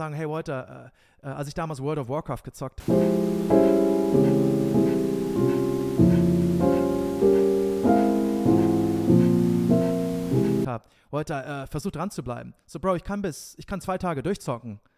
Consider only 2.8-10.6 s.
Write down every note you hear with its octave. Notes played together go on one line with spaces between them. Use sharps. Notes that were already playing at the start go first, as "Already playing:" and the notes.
F3 G#3 E4 G4 C5
G3 C#4 E4 G#4 C5
C#3 E3 G#3 C4 G4
E3 G3 C4 E4 G#4
C3 G3 C#4 F4
F2 C#3 F3 A#3 E4
G3 C#4 F4 C5 F5
G3 C#4 G4 A#4
G#3 C4 E4 A#4 F5
G#2 E3 G#3 C4 F4
A#2 F3 C4
F3 C4 F4 A#4 E5
C3 E3 G#3